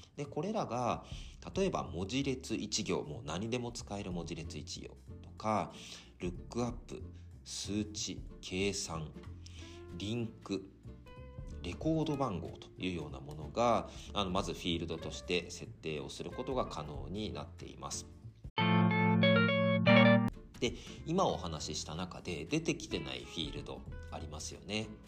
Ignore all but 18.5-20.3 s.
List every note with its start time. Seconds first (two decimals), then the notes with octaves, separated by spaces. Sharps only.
18.58 A2 F3 A3 A4
18.91 A4
19.23 C#5
19.36 A#4
19.48 C#5
19.86 A#2 G3 A#3 D5
19.96 C#5
20.05 D5